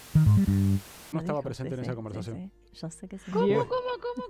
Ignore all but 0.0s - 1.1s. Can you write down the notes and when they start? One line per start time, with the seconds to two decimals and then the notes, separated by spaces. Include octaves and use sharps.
0.15 D#3
0.26 G#2
0.37 G3
0.48 G2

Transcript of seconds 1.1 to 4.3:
no estaba dijo, presente sí, en sí, esa sí, conversación. sí. Yo sé que sí. ¿Cómo, ¿Cómo, cómo,